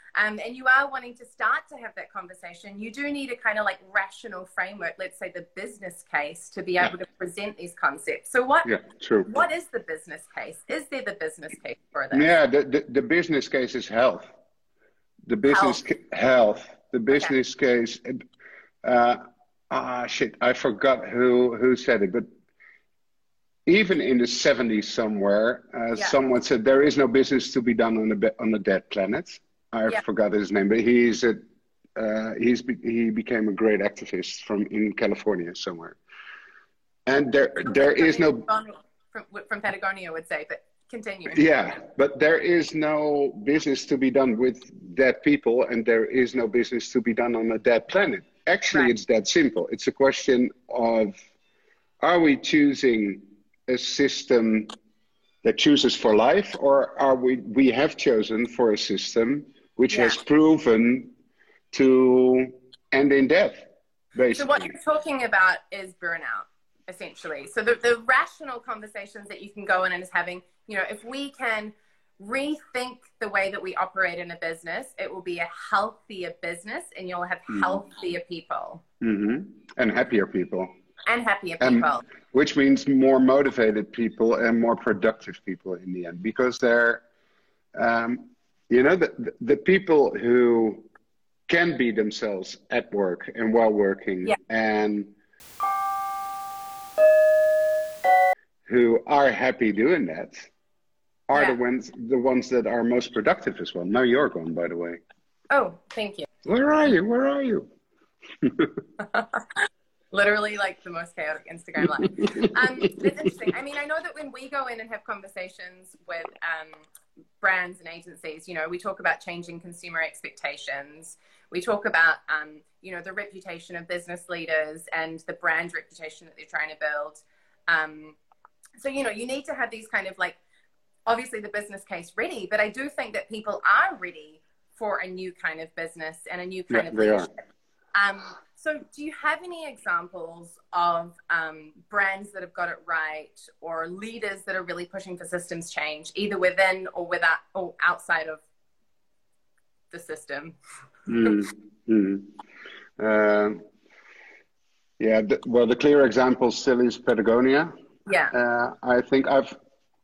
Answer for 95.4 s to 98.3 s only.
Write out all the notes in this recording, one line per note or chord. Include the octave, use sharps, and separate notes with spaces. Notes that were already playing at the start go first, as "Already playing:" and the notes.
G5 D6
D#5
C#5 F#5 B6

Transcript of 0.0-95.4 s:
um, and you are wanting to start to have that conversation, you do need a kind of like rational framework, let's say the business case, to be able to present these concepts. So, what? Yeah, true. What is the business case? Is there the business case for this? Yeah, the, the, the business case is health. The business health. Health. The business okay. case. Uh, ah, shit! I forgot who who said it, but even in the 70s somewhere, uh, yeah. someone said there is no business to be done on a on a dead planet. I yeah. forgot his name, but he's a uh, he's he became a great activist from in California somewhere. And there from there is no from, from Patagonia would say, but continue. Yeah, but there is no business to be done with dead people, and there is no business to be done on a dead planet. Actually, right. it's that simple. It's a question of are we choosing a system that chooses for life, or are we we have chosen for a system which yeah. has proven to end in death? Basically. So what you're talking about is burnout, essentially. So the, the rational conversations that you can go in and is having, you know, if we can rethink the way that we operate in a business, it will be a healthier business and you'll have mm-hmm. healthier people. Mm-hmm. And happier people and happier people. Which means more motivated people and more productive people in the end, because they're, um, you know, the, the people who can be themselves at work and while working yeah. and